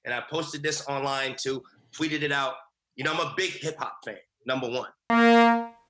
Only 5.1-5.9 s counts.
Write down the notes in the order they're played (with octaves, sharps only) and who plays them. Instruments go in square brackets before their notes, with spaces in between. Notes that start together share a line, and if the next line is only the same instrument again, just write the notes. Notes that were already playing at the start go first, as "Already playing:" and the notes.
Already playing: [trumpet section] A#3